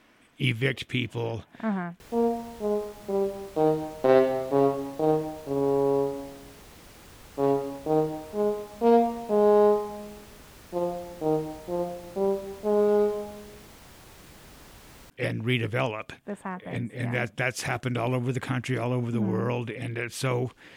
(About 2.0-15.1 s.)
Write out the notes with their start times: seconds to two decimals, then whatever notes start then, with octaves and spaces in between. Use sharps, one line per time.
2.13 A#3
2.61 G#3
3.09 G3
3.56 D#3
4.04 C3
4.52 C#3
4.99 D#3
5.47 C#3
7.38 C#3
7.86 D#3
8.34 G#3
8.82 A#3
9.30 G#3
10.73 F3
11.21 D#3
11.68 F3
12.16 G3
12.64 G#3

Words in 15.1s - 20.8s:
and redevelop. This happens, and and yeah. that that's happened all over the country, all over the mm-hmm. world, and so